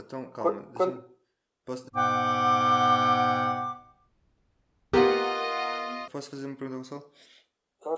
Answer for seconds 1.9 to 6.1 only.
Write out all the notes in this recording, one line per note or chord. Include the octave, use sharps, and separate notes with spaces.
G#2 B2 B3 F#5 G5 D6
B3 F4 G4 A#4 D#5 F#5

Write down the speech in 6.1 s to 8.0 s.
posso fazer uma pergunta, Gonçalo?